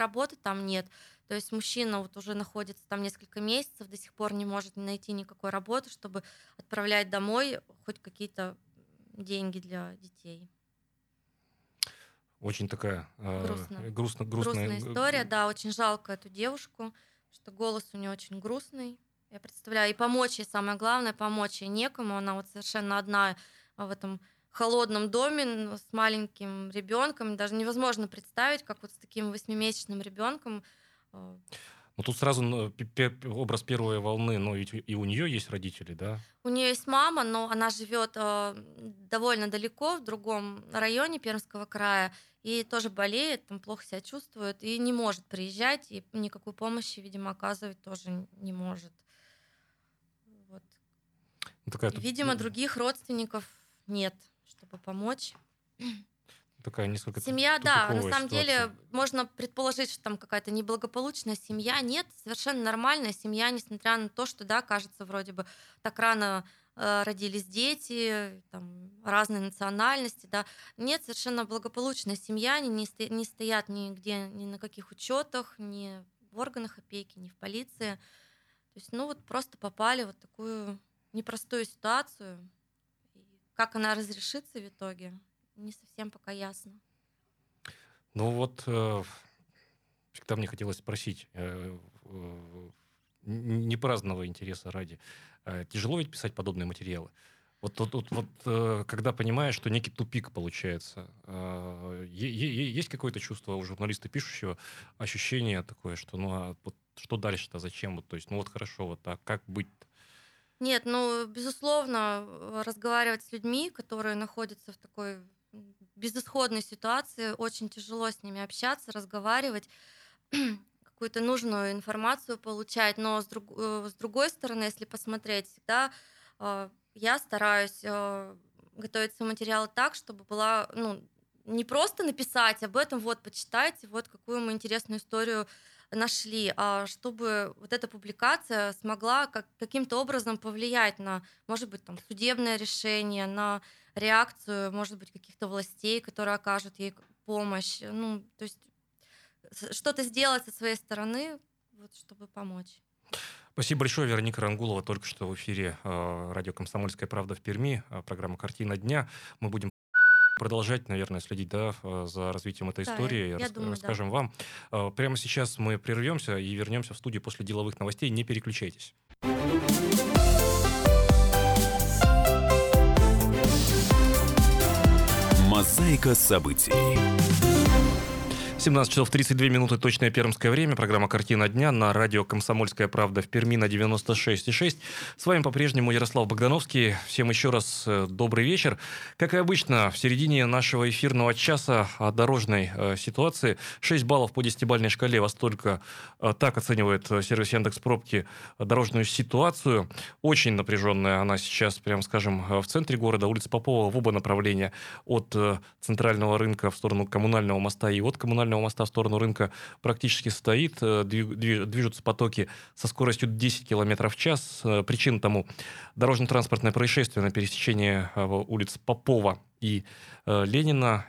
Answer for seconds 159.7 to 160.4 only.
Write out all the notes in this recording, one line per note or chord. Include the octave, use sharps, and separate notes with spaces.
F#6